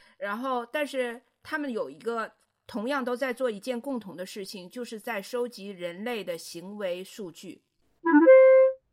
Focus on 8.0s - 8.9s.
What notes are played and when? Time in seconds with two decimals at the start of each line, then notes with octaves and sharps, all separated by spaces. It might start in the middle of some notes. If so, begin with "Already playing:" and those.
8.05 E4
8.12 D4
8.19 E4
8.26 C5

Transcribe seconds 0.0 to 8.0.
然后但是他们有一个同样都在做一件共同的事情，就是在收集人类的行为数据。